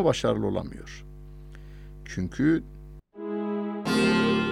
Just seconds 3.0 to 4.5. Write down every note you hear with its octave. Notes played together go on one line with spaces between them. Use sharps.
G#3 E4 G#4
D1 F3 F4 G4 A#4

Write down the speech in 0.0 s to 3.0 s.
başarılı olamıyor. Çünkü